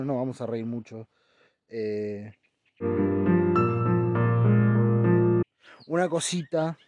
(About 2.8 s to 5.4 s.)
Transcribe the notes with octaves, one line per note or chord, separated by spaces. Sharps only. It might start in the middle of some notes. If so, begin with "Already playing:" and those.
Already playing: G2 F3 A#3
G2
F3
A#2 E6
F3
A#2
G#3
A#2
F3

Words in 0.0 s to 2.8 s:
nos vamos a reír mucho. Eh,